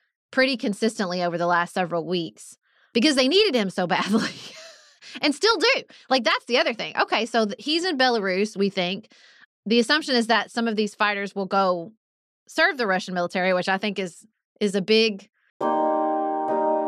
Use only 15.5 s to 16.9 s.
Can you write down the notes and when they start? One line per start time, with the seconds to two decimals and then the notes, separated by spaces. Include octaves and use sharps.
15.61 G3 A#3 D#4 C6
16.48 G3 A#3 D#4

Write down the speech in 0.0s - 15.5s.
pretty consistently over the last several weeks because they needed him so badly and still do. Like, that's the other thing. Okay, so he's in Belarus, we think. The assumption is that some of these fighters will go serve the Russian military, which I think is is a big